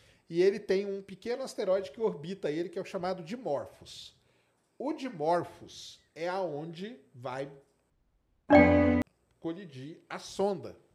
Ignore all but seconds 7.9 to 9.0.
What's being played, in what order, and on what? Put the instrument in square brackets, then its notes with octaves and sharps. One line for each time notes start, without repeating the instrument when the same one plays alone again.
[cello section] F2 B3 [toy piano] D4 D5 G5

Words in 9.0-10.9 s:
colidir a sonda,